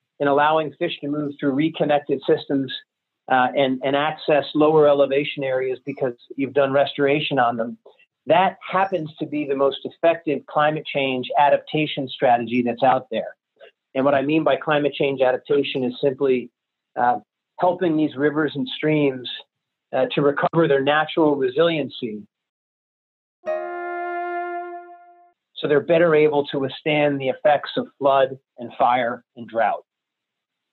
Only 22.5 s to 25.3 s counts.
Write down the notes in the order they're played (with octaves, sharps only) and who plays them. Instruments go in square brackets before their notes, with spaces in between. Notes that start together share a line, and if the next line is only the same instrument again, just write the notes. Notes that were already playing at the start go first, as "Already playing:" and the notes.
[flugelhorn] F4 [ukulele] C#5 D#5 G5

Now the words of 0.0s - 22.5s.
and allowing fish to move through reconnected systems uh, and, and access lower elevation areas because you've done restoration on them. That happens to be the most effective climate change adaptation strategy that's out there. And what I mean by climate change adaptation is simply uh, helping these rivers and streams uh, to recover their natural resiliency